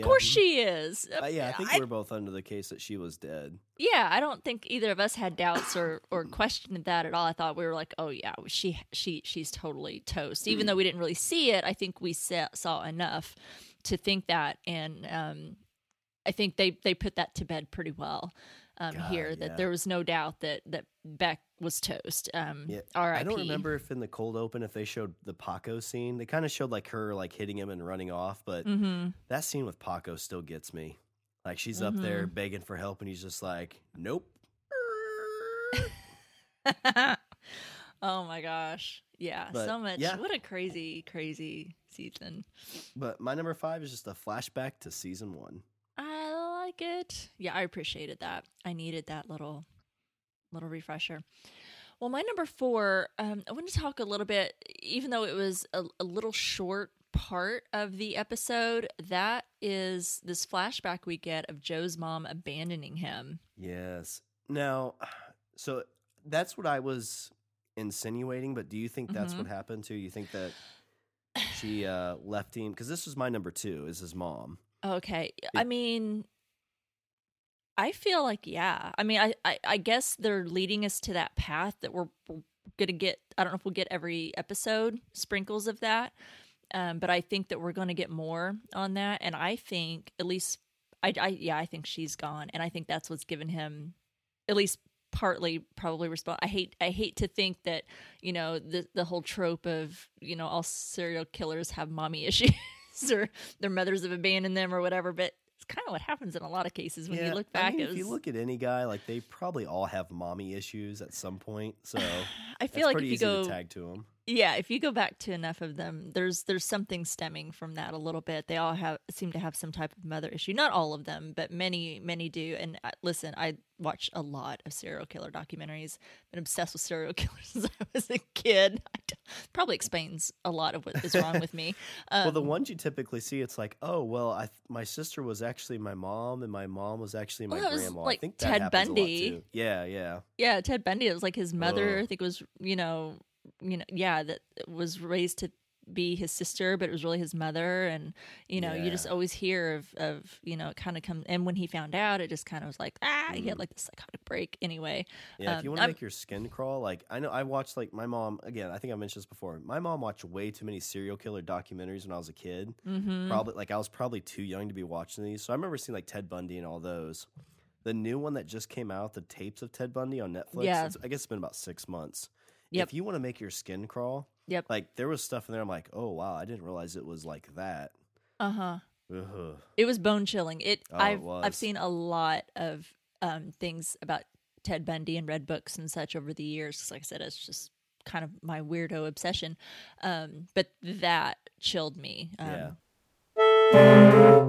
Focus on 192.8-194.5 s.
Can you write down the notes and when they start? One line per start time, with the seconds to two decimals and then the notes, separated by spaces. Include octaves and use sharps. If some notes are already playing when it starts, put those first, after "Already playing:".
193.38 A4 E5
193.74 C3 G#3 D5
194.12 C#3 A4